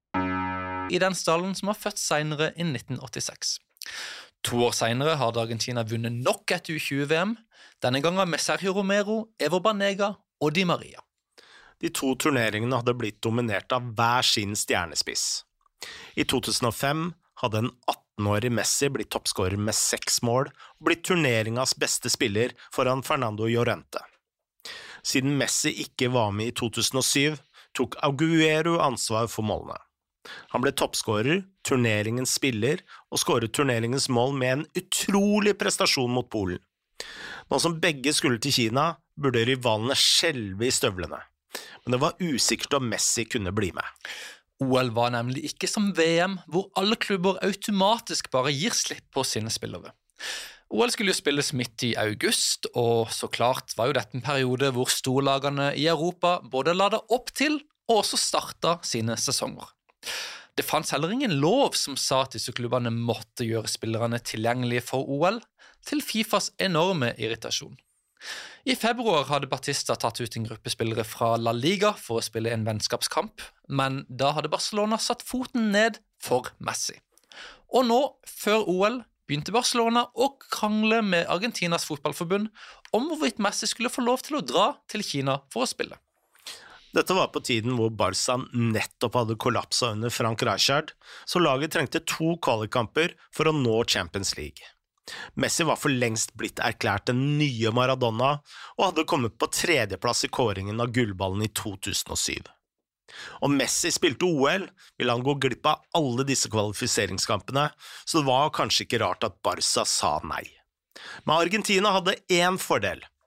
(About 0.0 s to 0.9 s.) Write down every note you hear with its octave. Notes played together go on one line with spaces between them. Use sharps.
F#2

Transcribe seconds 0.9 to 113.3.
i den stallen som var født senere i 1986. To år senere hadde Argentina vunnet nok et U20-VM, denne gangen med Sergio Romero, Evo Banega og Di Maria. De to turneringene hadde blitt dominert av hver sin stjernespiss. I 2005 hadde en 18-årig Messi blitt toppskårer med seks mål og blitt turneringas beste spiller foran Fernando Llorente. Siden Messi ikke var med i 2007, tok Aguero ansvar for målene. Han ble toppskårer, turneringens spiller og skåret turneringens mål med en utrolig prestasjon mot Polen. Nå som begge skulle til Kina, burde rivalene skjelve i støvlene, men det var usikkert om Messi kunne bli med. OL var nemlig ikke som VM, hvor alle klubber automatisk bare gir slipp på sine spillere. OL skulle jo spilles midt i august, og så klart var jo dette en periode hvor storlagene i Europa både la det opp til og også starta sine sesonger. Det fantes heller ingen lov som sa at disse klubbene måtte gjøre spillerne tilgjengelige for OL, til Fifas enorme irritasjon. I februar hadde Batista tatt ut en gruppe spillere fra La Liga for å spille en vennskapskamp, men da hadde Barcelona satt foten ned for Messi. Og nå, før OL, begynte Barcelona å krangle med Argentinas fotballforbund om hvorvidt Messi skulle få lov til å dra til Kina for å spille. Dette var på tiden hvor Barca nettopp hadde kollapsa under Frank Rijkaard, så laget trengte to kvalikkamper for å nå Champions League. Messi var for lengst blitt erklært den nye Maradona, og hadde kommet på tredjeplass i kåringen av gullballen i 2007. Om Messi spilte OL, ville han gå glipp av alle disse kvalifiseringskampene, så det var kanskje ikke rart at Barca sa nei. Men Argentina hadde én fordel,